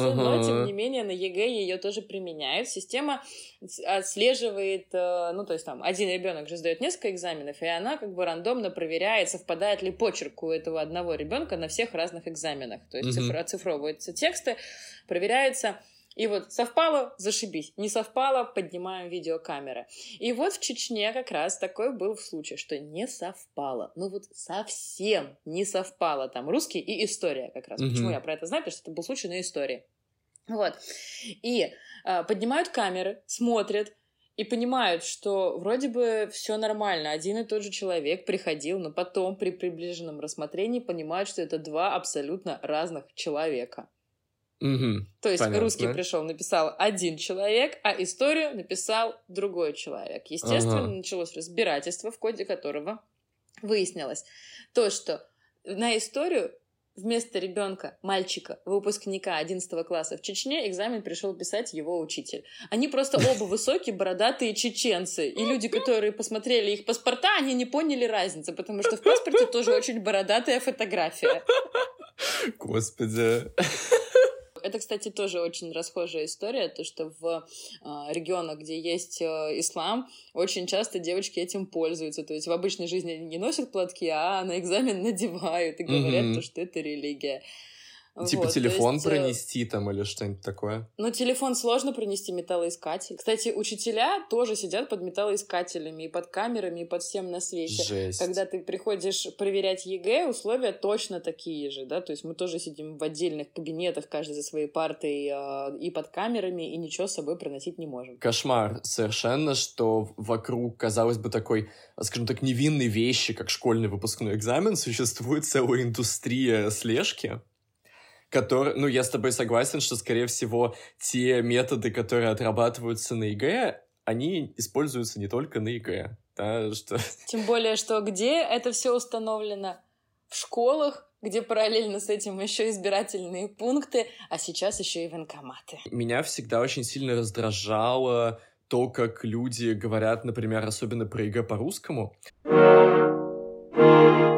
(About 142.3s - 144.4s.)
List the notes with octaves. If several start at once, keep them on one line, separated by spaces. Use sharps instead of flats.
D#3 F#3 A#3
D#3 A#3 F4 G#4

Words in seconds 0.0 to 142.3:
uh-huh. но, тем не менее, на ЕГЭ ее тоже применяют. Система отслеживает, э, ну, то есть там один ребенок же сдает несколько экзаменов, и она как бы рандомно проверяет, совпадает ли почерк у этого одного ребенка на всех разных экзаменах. То есть uh-huh. оцифровываются тексты, проверяется и вот совпало, зашибись. Не совпало, поднимаем видеокамеры. И вот в Чечне как раз такой был случай, что не совпало. Ну вот совсем не совпало. Там русский и история как раз. Угу. Почему я про это знаю? Потому что это был случай на истории. Вот. И э, поднимают камеры, смотрят, и понимают, что вроде бы все нормально, один и тот же человек приходил, но потом при приближенном рассмотрении понимают, что это два абсолютно разных человека. Угу, То есть понятно. русский пришел, написал один человек, а историю написал другой человек. Естественно, ага. началось разбирательство, в коде которого выяснилось то, что на историю вместо ребенка, мальчика, выпускника 11 класса в Чечне, экзамен пришел писать его учитель. Они просто оба высокие, бородатые чеченцы. И люди, которые посмотрели их паспорта, они не поняли разницы, потому что в паспорте тоже очень бородатая фотография. Господи. Это, кстати, тоже очень расхожая история, то, что в э, регионах, где есть э, ислам, очень часто девочки этим пользуются. То есть в обычной жизни они не носят платки, а на экзамен надевают и говорят, mm-hmm. то, что это религия. Типа вот, телефон есть, э, пронести там или что-нибудь такое? Ну, телефон сложно пронести металлоискатель. Кстати, учителя тоже сидят под металлоискателями и под камерами, и под всем на свете. Жесть. Когда ты приходишь проверять ЕГЭ, условия точно такие же, да, то есть мы тоже сидим в отдельных кабинетах, каждый за своей партой э, и под камерами, и ничего с собой проносить не можем. Кошмар совершенно, что вокруг, казалось бы, такой, скажем так, невинной вещи, как школьный выпускной экзамен, существует целая индустрия слежки, который, ну, я с тобой согласен, что, скорее всего, те методы, которые отрабатываются на ЕГЭ, они используются не только на ЕГЭ, да, что... Тем более, что где это все установлено? В школах, где параллельно с этим еще избирательные пункты, а сейчас еще и военкоматы. Меня всегда очень сильно раздражало то, как люди говорят, например, особенно про ЕГЭ по-русскому,